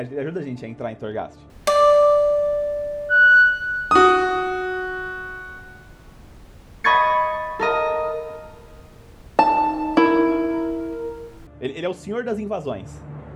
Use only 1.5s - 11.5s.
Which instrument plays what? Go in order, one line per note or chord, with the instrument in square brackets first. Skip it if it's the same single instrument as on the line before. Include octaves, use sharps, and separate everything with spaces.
[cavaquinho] D5
[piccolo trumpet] F#6
[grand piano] F#4 D#6
[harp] D#5 B5 C#6 G#6 A6 C#7
A4 A#4 D#5
[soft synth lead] D#4 [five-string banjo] A5
[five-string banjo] E4 [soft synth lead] A#4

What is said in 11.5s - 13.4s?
Ele, ele é o senhor das invasões.